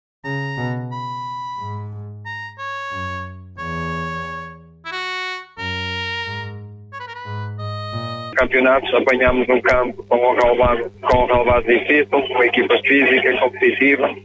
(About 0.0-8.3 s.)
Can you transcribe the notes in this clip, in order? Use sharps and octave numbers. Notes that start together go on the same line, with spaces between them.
C#3 A#5
B2
B5
G#2
A#5
C#5
F#2
E2 C#5
E4
F#4
F#2 A#4
G#2
C#5
B4
A#4
B4
G#2
G#2 D#5
A#2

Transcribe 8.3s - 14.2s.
campeonatos. Apanhámos um campo com um relevado, com um relevado difícil, uma equipa física, competitiva.